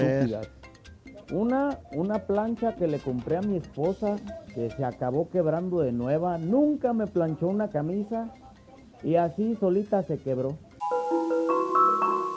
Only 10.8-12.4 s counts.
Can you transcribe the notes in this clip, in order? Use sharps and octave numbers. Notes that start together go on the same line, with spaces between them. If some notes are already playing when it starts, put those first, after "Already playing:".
Already playing: G#5 B5
B4
E4
B4
F#4 A#5 C#6
F#4
C#6 E6
A#4
A#5 C#6
F#4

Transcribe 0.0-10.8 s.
estúpidas. Una, una plancha que le compré a mi esposa, que se acabó quebrando de nueva. Nunca me planchó una camisa y así solita se quebró.